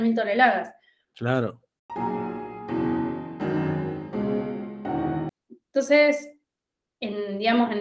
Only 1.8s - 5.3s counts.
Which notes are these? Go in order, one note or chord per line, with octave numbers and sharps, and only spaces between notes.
A#5
B1 A#2 F#3 G#4 G#5
F#1 E2 B2 F#3
G#1 F#2 D#3 F#3
C#2 B2 G#3
E1 E2 D#3 F#4 F#5